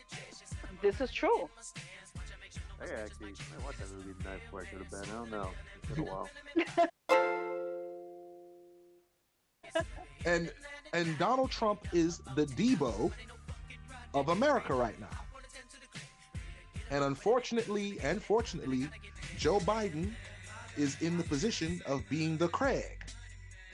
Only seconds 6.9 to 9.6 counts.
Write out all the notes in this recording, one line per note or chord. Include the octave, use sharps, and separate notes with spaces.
F3 A4 C5 F5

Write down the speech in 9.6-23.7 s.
And and Donald Trump is the Debo of America right now. And unfortunately, and fortunately, Joe Biden is in the position of being the Craig